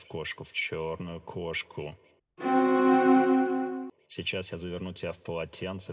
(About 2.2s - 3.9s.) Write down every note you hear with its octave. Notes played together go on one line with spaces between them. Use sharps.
C4 F#4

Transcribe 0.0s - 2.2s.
в кошку, в черную кошку.